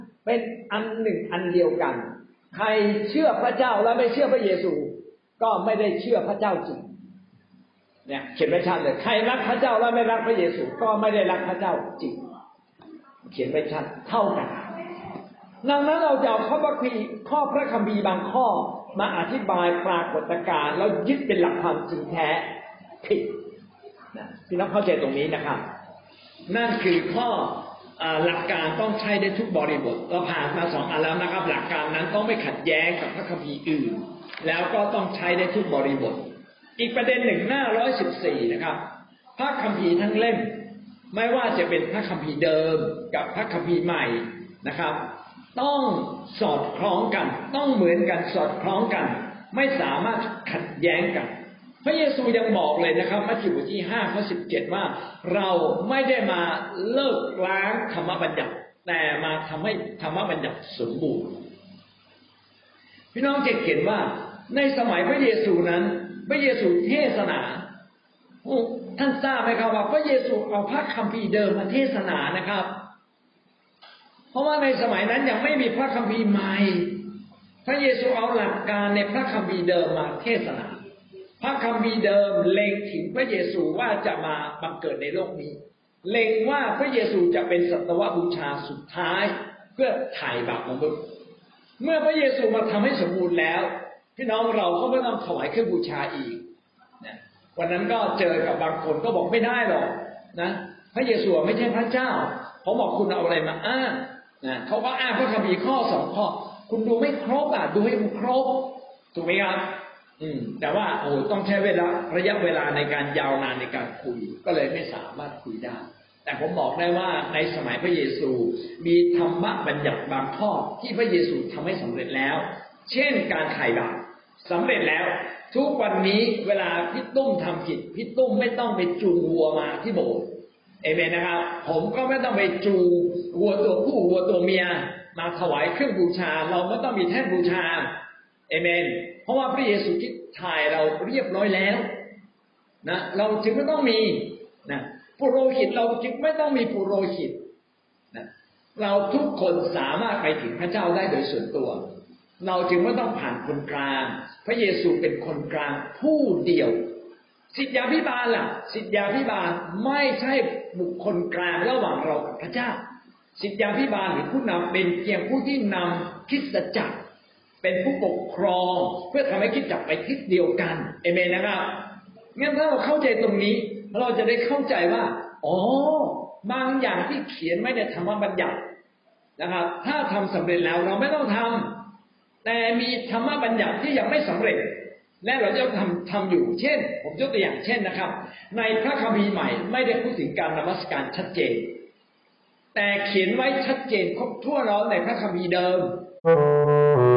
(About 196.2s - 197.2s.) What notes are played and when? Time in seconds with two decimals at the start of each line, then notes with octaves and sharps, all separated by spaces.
196.26 E3
196.35 D3
196.66 D3
196.97 B2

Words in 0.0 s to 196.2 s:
เป็นอันหนึ่งอันเดียวกันใครเชื่อพระเจ้าและไม่เชื่อพระเยซูก็ไม่ได้เชื่อพระเจ้าจริงเนี่ยเขียนไว้ชัดเลยใครรักพระเจ้าและไม่รักพระเยซูก็ไม่ได้รักพระเจ้าจริงเขียนไว้ชัดเท่ากันดังนั้นเราจะเอาข้อพระคีข้อพระคัมภีร์บางข้อมาอธิบายปรากฏการณ์แล้วยึดเป็นหลักความจริงแท้ผิดนะพี่น้องเข้าใจตรงนี้นะครับนั่นคือข้อหลักการต้องใช้ได้ทุกบริบทเราผ่านมาสองอันแล้วนะครับ หลักการนั้นต้องไม่ขัดแย้งกับพระคัมภีร์อื่นแล้วก็ต้องใช้ได้ทุกบริบทอีกประเด็นหนึ่งหน้าร้อยสิบสี่นะครับพระคัมภีร์ทั้งเล่มไม่ว่าจะเป็นพระคัมภีร์เดิมกับพระคัมภีร์ใหม่นะครับต้องสอดคล้องกันต้องเหมือนกันสอดคล้องกันไม่สามารถขัดแย้งกันพระเยซูยังบอกเลยนะครับมัทธิวบทที่ห้าข้อสิบเจ็ดว่าเราไม่ได้มาเลิกล้างธรรมบัญญัติแต่มาทำให้ธรรมบัญญัติสมบูรณ์พี่น้องจะเห็นว่าในสมัยพระเยซูนั้นพระเยซูเทศนาท่านทราบไหมครับว่า พระเยซูเอาพระคัมภีร์เดิมมาเทศนานะครับเพราะว่าในสมัยนั้นยังไม่มีพระคัมภีร์ใหม่พระเยซูเอาหลักการในพระคัมภีร์เดิมมาเทศนาพระคัมภีร์เดิมเล็งถึงพระเยซูว่าจะมาบังเกิดในโลกนี้เล็งว่าพระเยซูจะเป็นสัตวบูชาสุดท้ายเพื่อไถ่บาปมนุษย์เมื่อพระเยซูมาทำให้สมบูรณ์แล้วพี่น้องเราก็ไม่ต้องถวายเครื่องบูชาอีกนะวันนั้นก็เจอกับบางคนก็บอกไม่ได้หรอกนะพระเยซูไม่ใช่พระเจ้าเขาบอกคุณเอาอะไรมาอ้างนะเขาก็อ้างพระคัมภีร์ข้อสองข้อคุณดูไม่ครบอะดูให้มันครบถูกไหมครับอืม แต่ว่าโอ้ต้องใช้เวลาระยะเวลาในการยาวนานในการคุย ก็เลยไม่สามารถคุยได้แต่ผมบอกได้ว่าในสมัยพระเยซูมีธรรมะบัญญัติบางข้อที่พระเยซูทำให้สำเร็จแล้วเช่นการไถ่บาปสำเร็จแล้วทุกวันนี้เวลาพี่ตุ้มทำผิดพี่ตุ้มไม่ต้องไปจูงวัวมาที่โบสถ์เอเมนนะครับ ผมก็ไม่ต้องไปจูงวัวตัวผู้วัวตัวเมียมาถวายเครื่องบูชา เราไม่ต้องมีแท่นบูชาเอเมนเพราะว่าพระเยซูที่ถ่ายเราเรียบร้อยแล้วนะเราจึงไม่ต้องมีนะปุโรหิตเราจึงไม่ต้องมีปุโรหิตนะเราทุกคนสามารถไปถึงพระเจ้าได้โดยส่วนตัวเราจึงไม่ต้องผ่านคนกลางพระเยซูเป็นคนกลางผู้เดียวสิทธยาพิบาลล่ะ สิทธยาพิบาลไม่ใช่บุคคลกลางระหว่างเรากับพระเจ้าสิทธยาพิบาลหรือผู้นำเป็นเพียงผู้ที่นำคิดจักรเป็นผู้ปกครองเพื่อทำให้คิดจักไปทิศเดียวกันเอเมนนะครับงั้นถ้าเราเข้าใจตรงนี้เราจะได้เข้าใจว่าอ๋อบางอย่างที่เขียนไม่ได้ธรรมบัญญัตินะครับ ถ้าทำสำเร็จแล้วเราไม่ต้องทำแต่มีธรรมบัญญัติที่ยังไม่สำเร็จและเราจะทำทำอยู่ เช่น ผมยกตัวอย่างเช่นนะครับในพระคัมภีร์ใหม่ไม่ได้พูดถึงการนมัสการชัดเจนแต่เขียนไว้ชัดเจนครบทั่วเราในพระคัมภีร์เดิม